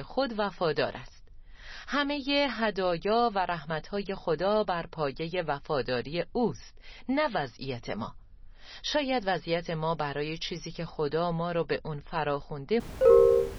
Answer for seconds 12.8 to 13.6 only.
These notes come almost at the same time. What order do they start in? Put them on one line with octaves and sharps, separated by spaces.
C5 A#4 G4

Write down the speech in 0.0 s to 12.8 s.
خود وفادار است. همه هدایا و رحمتهای خدا بر پایه وفاداری اوست نه وضعیت ما. شاید وضعیت ما برای چیزی که خدا ما را به اون فراخونده